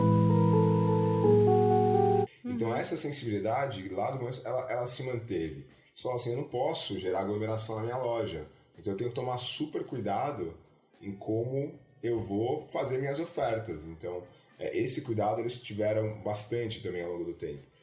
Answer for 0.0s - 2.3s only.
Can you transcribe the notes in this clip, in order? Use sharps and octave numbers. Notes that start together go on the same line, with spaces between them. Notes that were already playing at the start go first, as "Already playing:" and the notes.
Already playing: A2 E3 G#3 C4 E4 B4 B5
A#4 A#5
A4 A5
A4 A5
A2 F#3 A#3 D#4 G#4 G#5
F#4 F#5
F#4 F#5
G4 G5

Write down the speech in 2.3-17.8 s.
Então essa sensibilidade lá do começo, ela, ela se manteve. Fala assim, eu não posso gerar aglomeração na minha loja. Então eu tenho que tomar super cuidado em como eu vou fazer minhas ofertas. Então, é, esse cuidado eles tiveram bastante também ao longo do tempo.